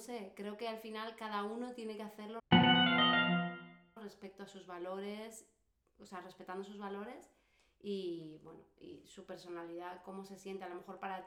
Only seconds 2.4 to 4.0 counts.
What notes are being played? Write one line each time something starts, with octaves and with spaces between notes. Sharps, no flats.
F3 B3 F#5
F#5
F#5
F5
D#5
F5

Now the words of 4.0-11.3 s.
respecto a sus valores, o sea, respetando sus valores y, bueno, y su personalidad, cómo se siente. A lo mejor para